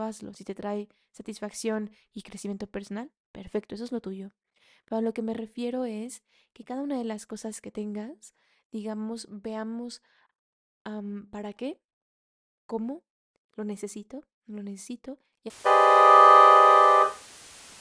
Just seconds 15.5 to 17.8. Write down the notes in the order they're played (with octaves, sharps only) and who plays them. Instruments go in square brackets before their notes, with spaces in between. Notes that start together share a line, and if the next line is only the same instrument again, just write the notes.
[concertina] G4 G#4 B4 C5 D5 D#5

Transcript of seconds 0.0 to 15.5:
hazlo. Si te trae satisfacción y crecimiento personal, perfecto, eso es lo tuyo. Pero a lo que me refiero es que cada una de las cosas que tengas, digamos, veamos para qué, cómo, lo necesito, lo necesito y